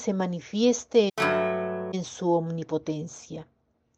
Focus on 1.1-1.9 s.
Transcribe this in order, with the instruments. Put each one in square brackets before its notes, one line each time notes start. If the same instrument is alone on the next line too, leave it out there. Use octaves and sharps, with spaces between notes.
[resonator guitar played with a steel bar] G2 F#3 A3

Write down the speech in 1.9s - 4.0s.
en su omnipotencia.